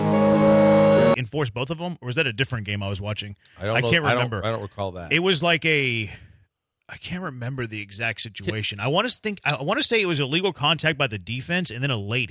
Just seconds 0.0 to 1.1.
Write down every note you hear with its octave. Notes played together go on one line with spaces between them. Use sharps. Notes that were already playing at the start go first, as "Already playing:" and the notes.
Already playing: G#2 D#3 G#3
C#5
G#2 D#3 G#3 C#5
A#2 F#3